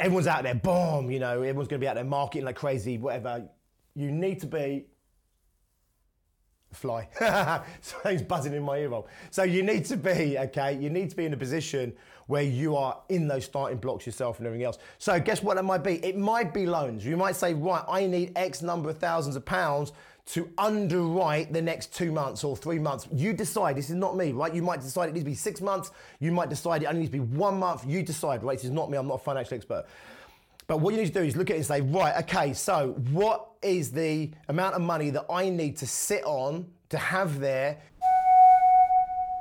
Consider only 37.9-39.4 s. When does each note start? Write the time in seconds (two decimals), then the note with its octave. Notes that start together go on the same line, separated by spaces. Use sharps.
38.03 F#5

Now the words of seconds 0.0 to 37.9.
Everyone's out there boom you know everyone's to be out there marketing like crazy whatever you need to be fly. Something's buzzing in my ear. So you need to be, okay, you need to be in a position where you are in those starting blocks yourself and everything else. So guess what that might be? It might be loans. You might say, right, I need X number of thousands of pounds to underwrite the next two months or three months. You decide, this is not me, right? You might decide it needs to be six months. You might decide it only needs to be one month. You decide, right? This is not me, I'm not a financial expert. But what you need to do is look at it and say, right, okay, so what is the amount of money that I need to sit on to have there